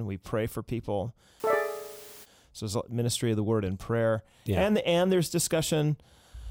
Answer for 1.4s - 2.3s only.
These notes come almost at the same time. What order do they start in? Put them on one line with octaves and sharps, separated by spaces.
A4 E5 D5 G#4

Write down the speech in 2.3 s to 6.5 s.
So there's ministry of the word and prayer. Yeah. and and there's discussion